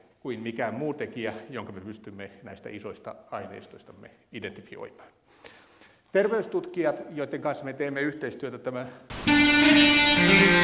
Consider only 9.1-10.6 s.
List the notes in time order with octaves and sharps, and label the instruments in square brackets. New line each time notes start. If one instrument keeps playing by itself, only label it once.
[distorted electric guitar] D4
D#4
D4
F3
G3
F3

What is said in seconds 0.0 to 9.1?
kuin mikään muu tekijä, jonka me pystymme näistä isoista aineistoistamme identifioimaan. Terveystutkijat, joiden kanssa me teemme yhteistyötä, tämä